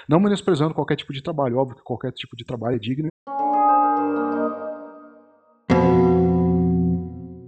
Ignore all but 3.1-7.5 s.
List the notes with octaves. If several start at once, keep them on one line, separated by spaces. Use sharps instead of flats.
C#4
D3
G#4
C5
A#4
G2
A#3
D#4
F2 B2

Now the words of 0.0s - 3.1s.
Não menosprezando qualquer tipo de trabalho, óbvio que qualquer tipo de trabalho é digno e